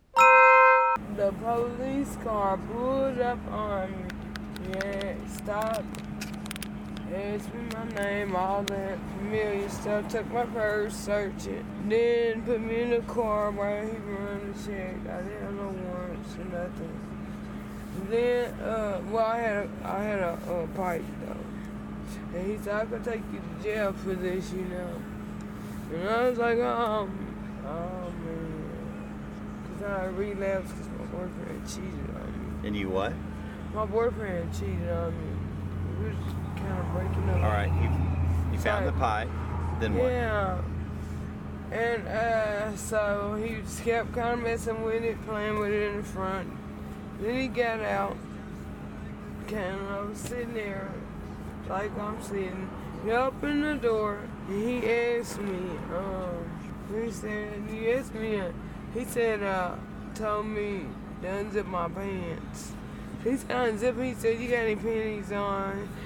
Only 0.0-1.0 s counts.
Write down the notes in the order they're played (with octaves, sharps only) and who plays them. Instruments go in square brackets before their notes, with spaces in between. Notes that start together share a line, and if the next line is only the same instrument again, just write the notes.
[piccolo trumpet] C5 [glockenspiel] A#5 E6 D#7